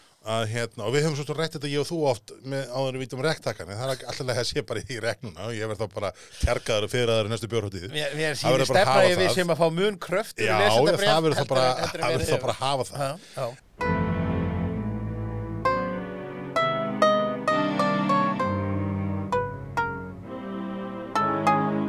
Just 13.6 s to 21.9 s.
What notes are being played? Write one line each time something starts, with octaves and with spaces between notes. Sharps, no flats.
G1 F2 C3 E3 A3 B4
A1 G#2 E3
C#3 F#3 B3 D4 C5
C3 D#3 G#3 B3 E5
D#5
C3 D#3 G3 A#3 D4 D#5
D5
C#5
G2 D#3 G3 C5
G#1 F#2 C#3 B4
A#4
A#2 G3 C4 E4 G4
G#2 D#3 G#3 C#4 E4 A4
G#4